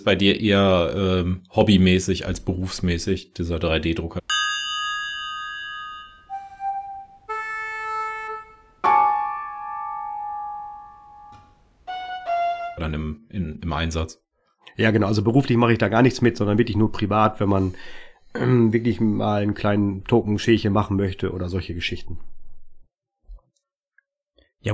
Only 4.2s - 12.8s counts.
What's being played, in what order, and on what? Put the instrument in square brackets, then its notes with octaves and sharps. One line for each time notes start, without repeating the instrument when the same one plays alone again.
[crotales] D#6 G6 G#6 F#7
[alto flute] G5
[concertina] A4
[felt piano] G#5 A5 C#6 D6
[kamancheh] F#5
F5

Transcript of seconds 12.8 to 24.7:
dann im, in, im Einsatz? Ja, genau. Also beruflich mache ich da gar nichts mit, sondern wirklich nur privat, wenn man ähm, wirklich mal einen kleinen Token-Schälchen machen möchte oder solche Geschichten. Ja